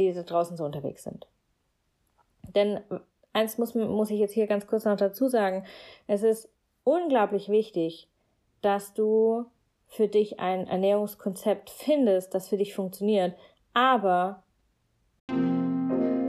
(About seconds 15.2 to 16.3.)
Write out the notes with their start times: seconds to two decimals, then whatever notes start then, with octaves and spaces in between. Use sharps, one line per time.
15.29 C3 F3 A#3 C4
15.89 A#3 F4 C5 D#5